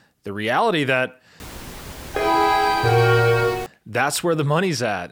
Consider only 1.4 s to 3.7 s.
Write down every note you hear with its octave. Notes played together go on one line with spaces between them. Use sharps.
E4 G#4 G5
A#2 F#4 A#4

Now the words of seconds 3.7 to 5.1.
that's where the money's at.